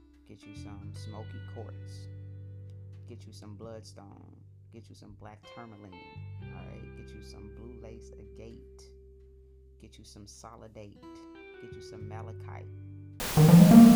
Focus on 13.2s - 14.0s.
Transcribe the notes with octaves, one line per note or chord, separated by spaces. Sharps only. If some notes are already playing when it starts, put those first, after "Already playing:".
D#3
F3
G#3
A#3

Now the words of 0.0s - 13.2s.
Get you some smoky quartz. Get you some bloodstone. Get you some black tourmaline. All right. Get you some blue lace agate. Get you some sodalite. Get you some malachite.